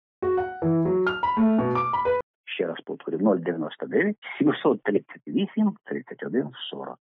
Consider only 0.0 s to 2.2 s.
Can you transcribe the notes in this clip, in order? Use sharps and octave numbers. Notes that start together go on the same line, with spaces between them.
F#4
F#5
E3
F#3
F6
B5
A3
B2
D6
B5
B4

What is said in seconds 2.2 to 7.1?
Ще раз повторю 099 738 31 40.